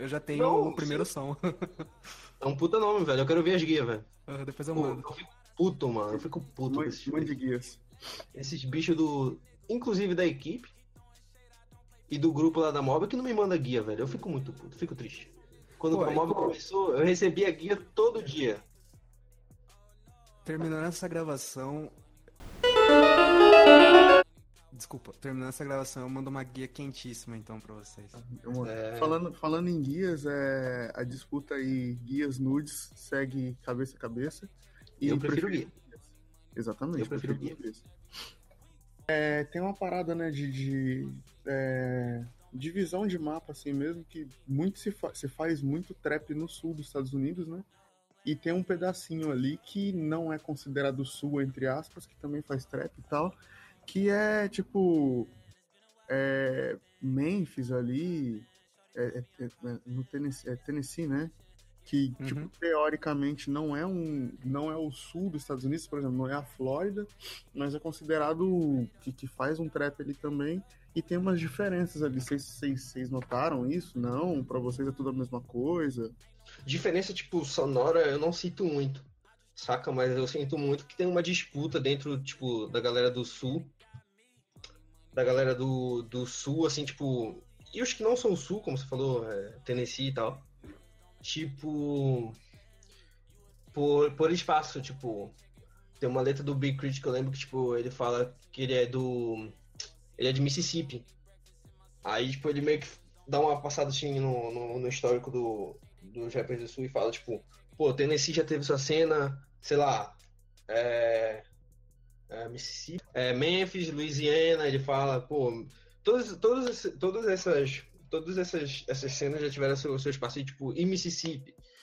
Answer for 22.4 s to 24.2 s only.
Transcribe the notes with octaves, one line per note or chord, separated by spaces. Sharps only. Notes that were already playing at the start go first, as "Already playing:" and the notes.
B4
A4
D4
D#5
F4
G#4
E5
D4
F4
F#4
C#5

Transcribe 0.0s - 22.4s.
Eu já tenho Não, o primeiro som. É um puta nome, velho. Eu quero ver as guias, velho. Ah, Depois eu Pô, mando. eu fico puto, mano. Eu fico puto com esses, Mande guias. esses bichos do. Inclusive da equipe. E do grupo lá da Mob que não me manda guia, velho. Eu fico muito puto, fico triste. Quando Pô, a Mob e- começou, eu recebia guia todo dia. Terminando essa gravação.